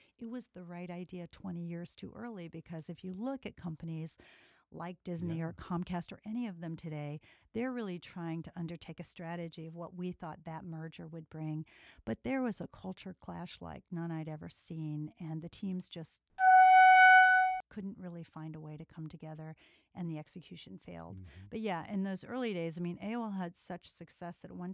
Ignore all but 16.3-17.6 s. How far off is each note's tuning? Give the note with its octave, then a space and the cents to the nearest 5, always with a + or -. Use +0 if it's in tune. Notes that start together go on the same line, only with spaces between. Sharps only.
F#5 +15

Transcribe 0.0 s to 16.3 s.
it was the right idea 20 years too early because if you look at companies like Disney yeah. or Comcast or any of them today, they're really trying to undertake a strategy of what we thought that merger would bring. But there was a culture clash like none I'd ever seen, and the teams just